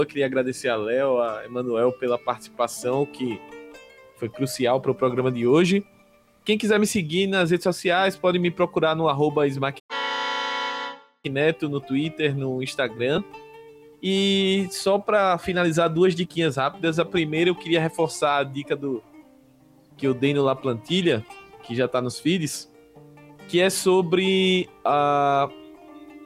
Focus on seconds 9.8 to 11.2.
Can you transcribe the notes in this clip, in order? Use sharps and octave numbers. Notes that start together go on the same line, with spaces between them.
F3 B3 C#4 A4 B5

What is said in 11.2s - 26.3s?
no Twitter, no Instagram. E só para finalizar, duas diquinhas rápidas. A primeira, eu queria reforçar a dica do que eu dei no La Plantilha, que já está nos feeds, que é sobre a,